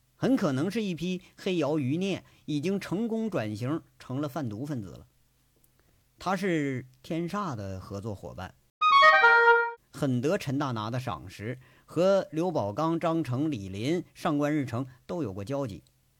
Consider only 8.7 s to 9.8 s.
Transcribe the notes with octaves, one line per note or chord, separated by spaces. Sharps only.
D#6
C#6
D#5
G5
A#4